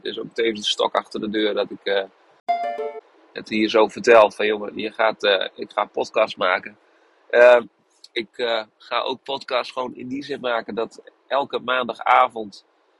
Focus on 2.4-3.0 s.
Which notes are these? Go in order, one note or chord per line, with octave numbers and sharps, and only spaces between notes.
F5
D5
A4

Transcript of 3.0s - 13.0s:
het hier zo vertel van jongen, je gaat, ik ga een podcast maken. ik ga ook podcast gewoon in die zin maken dat elke maandagavond